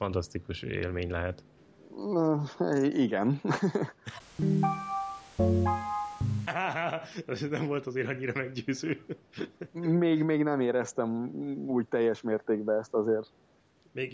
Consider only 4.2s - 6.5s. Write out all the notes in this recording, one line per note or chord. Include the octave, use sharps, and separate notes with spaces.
D#3 G3
G5 D6
F#2 A3 F4 C#5
G#5 C6 D#6
G#2 C3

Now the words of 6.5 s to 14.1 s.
Ez nem volt azért annyira meggyőző. még, még nem éreztem úgy teljes mértékben ezt azért. Még